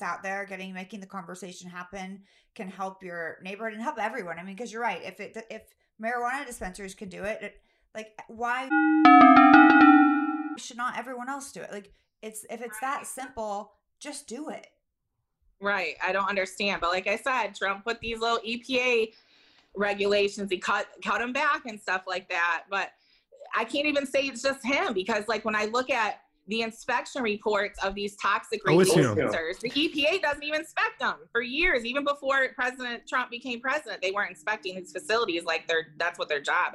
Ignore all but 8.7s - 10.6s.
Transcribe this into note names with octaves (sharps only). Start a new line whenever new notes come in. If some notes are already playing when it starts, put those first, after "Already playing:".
Already playing: D#4
C#4
C4
D4
D#4
D#4
D4